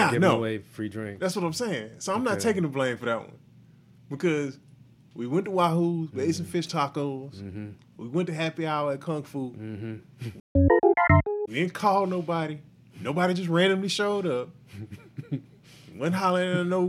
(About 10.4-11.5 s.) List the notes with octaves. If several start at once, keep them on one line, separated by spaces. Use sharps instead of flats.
F2 C#4
F4 A4 B4 A#5
F4 G4 G#4
F5 A5 B5 C6
F#2 D3 E5 A#5 C6
G#4